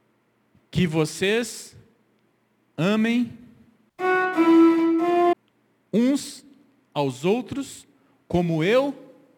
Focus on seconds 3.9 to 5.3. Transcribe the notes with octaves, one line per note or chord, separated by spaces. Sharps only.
F#4
E4
F4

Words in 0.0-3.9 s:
Que vocês amem